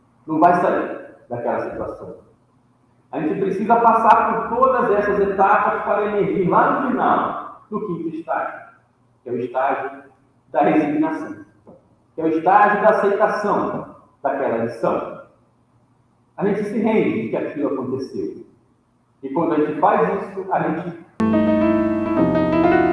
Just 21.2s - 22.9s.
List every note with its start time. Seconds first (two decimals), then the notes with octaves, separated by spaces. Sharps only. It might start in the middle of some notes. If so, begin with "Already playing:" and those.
Already playing: G2 E3 A3
21.33 D#4
21.47 D#4
21.61 E4
22.06 E4
22.16 E2 C3 F3 D#4
22.35 D#4
22.52 E4
22.64 F4
22.71 F#4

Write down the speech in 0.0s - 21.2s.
Não vai sair daquela situação. A gente precisa passar por todas essas etapas para emergir lá no final, no quinto estágio, que é o estágio da resignação, que é o estágio da aceitação daquela lição. A gente se rende de que aquilo aconteceu. E quando a gente faz isso, a gente